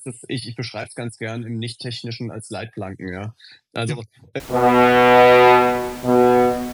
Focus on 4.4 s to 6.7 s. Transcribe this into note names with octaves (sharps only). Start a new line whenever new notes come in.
B2
B2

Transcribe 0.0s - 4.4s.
ist, ich, ich beschreibe es ganz gern im Nicht-Technischen als Leitplanken, ja. Also ja.